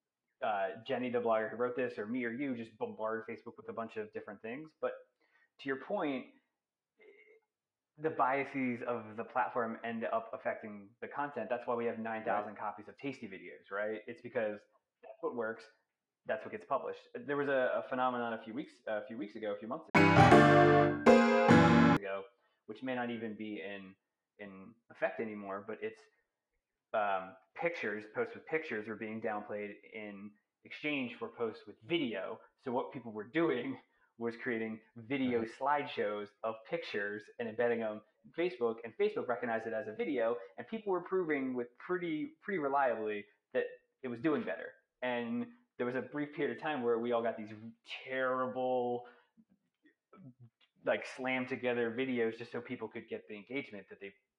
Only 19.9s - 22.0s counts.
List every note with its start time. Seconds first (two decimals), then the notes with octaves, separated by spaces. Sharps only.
19.95 G2 E3 C#7 D#7
20.16 B1 E2 G5
20.31 G1 A3 F4 D5 G6
21.06 A#3 G#4 B4 C5
21.48 F#2 A#2 E3